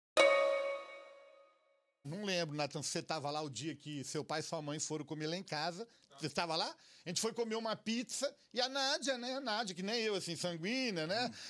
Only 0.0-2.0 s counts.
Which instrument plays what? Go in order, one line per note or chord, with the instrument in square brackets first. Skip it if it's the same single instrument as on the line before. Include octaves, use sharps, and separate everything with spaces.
[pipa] C#5 D#5